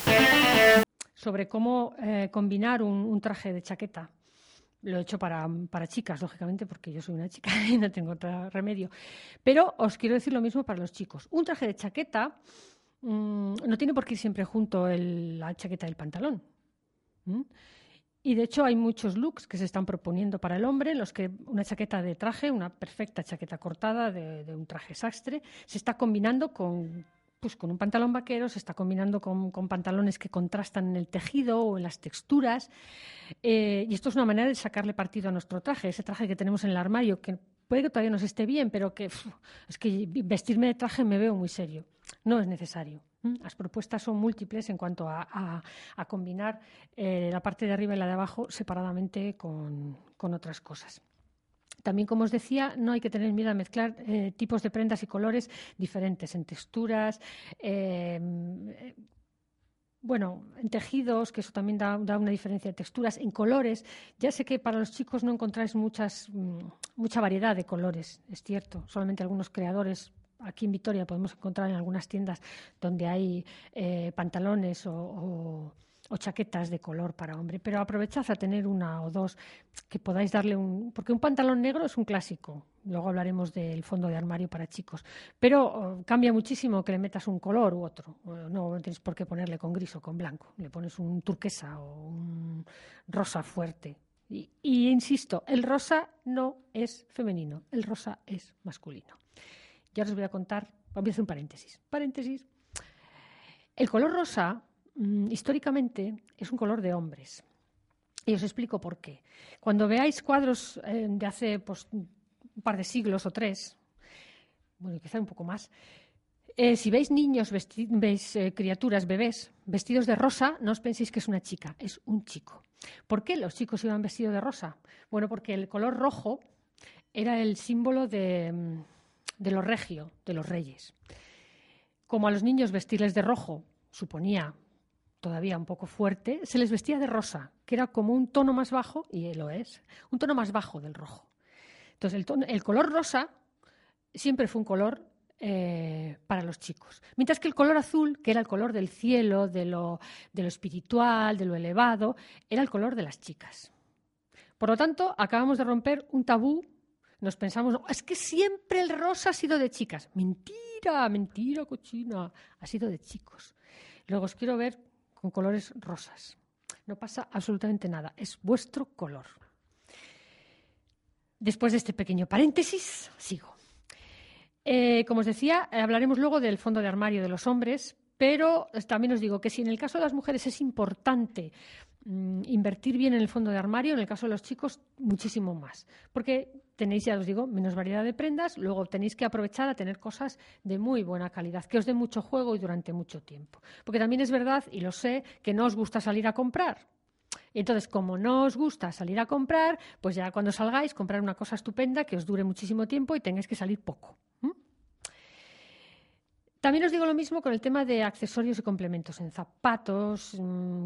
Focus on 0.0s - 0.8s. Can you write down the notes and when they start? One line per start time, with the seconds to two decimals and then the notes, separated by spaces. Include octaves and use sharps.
0.08 A3
0.19 C4
0.32 D4
0.42 B3
0.54 A3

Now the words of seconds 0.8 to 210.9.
sobre cómo eh, combinar un, traje de chaqueta. Lo he hecho para, chicas, lógicamente, porque yo soy una chica y no tengo otro remedio. Pero os quiero decir lo mismo para los chicos. Un traje de chaqueta mm, no tiene por qué ir siempre junto la chaqueta del pantalón. Y de hecho hay muchos looks que se están proponiendo para el hombre en los que una chaqueta de traje, una perfecta chaqueta cortada de, un traje sastre, se está combinando con, pues, con un pantalón vaquero, se está combinando con, pantalones que contrastan en el tejido o en las texturas. Eh, y esto es una manera de sacarle partido a nuestro traje, ese traje que tenemos en el armario, que puede que todavía nos esté bien, pero que es que vestirme de traje me veo muy serio. No es necesario. Las propuestas son múltiples en cuanto a, combinar eh, la parte de arriba y la de abajo separadamente con, otras cosas. También, como os decía, no hay que tener miedo a mezclar eh, tipos de prendas y colores diferentes en texturas, em, bueno, en tejidos, que eso también da, una diferencia de texturas, en colores. Ya sé que para los chicos no encontráis muchas, mm, mucha variedad de colores, es cierto. Solamente algunos creadores aquí en Vitoria podemos encontrar en algunas tiendas donde hay eh, pantalones o, chaquetas de color para hombre, pero aprovechad a tener una o dos que podáis darle un... porque un pantalón negro es un clásico, luego hablaremos del fondo de armario para chicos, pero oh, cambia muchísimo que le metas un color u otro, no tienes por qué ponerle con gris o con blanco, le pones un turquesa o un rosa fuerte. y insisto, el rosa no es femenino, el rosa es masculino. Ya os voy a contar, voy a hacer un paréntesis. Paréntesis. El color rosa, mm, históricamente, es un color de hombres. Y os explico por qué. Cuando veáis cuadros eh, de hace pues, un par de siglos o tres, bueno, quizá un poco más, eh, si veis niños, veis eh, criaturas, bebés, vestidos de rosa, no os penséis que es una chica, es un chico. ¿Por qué los chicos iban vestidos de rosa? Bueno, porque el color rojo era el símbolo de, mm, de lo regio, de los reyes. Como a los niños vestirles de rojo suponía todavía un poco fuerte, se les vestía de rosa, que era como un tono más bajo, y lo es, un tono más bajo del rojo. Entonces, el, color rosa siempre fue un color eh, para los chicos. Mientras que el color azul, que era el color del cielo, de lo, de lo espiritual, de lo elevado, era el color de las chicas. Por lo tanto, acabamos de romper un tabú nos pensamos, es que siempre el rosa ha sido de chicas. Mentira, mentira, cochina, ha sido de chicos. Luego os quiero ver con colores rosas. No pasa absolutamente nada, es vuestro color. Después de este pequeño paréntesis, sigo. Eh, como os decía, hablaremos luego del fondo de armario de los hombres, pero también os digo que si en el caso de las mujeres es importante invertir bien en el fondo de armario, en el caso de los chicos, muchísimo más. Porque tenéis, ya os digo, menos variedad de prendas, luego tenéis que aprovechar a tener cosas de muy buena calidad, que os den mucho juego y durante mucho tiempo. Porque también es verdad, y lo sé, que no os gusta salir a comprar. Entonces, como no os gusta salir a comprar, pues ya cuando salgáis, comprar una cosa estupenda que os dure muchísimo tiempo y tengáis que salir poco. También os digo lo mismo con el tema de accesorios y complementos en zapatos, mm,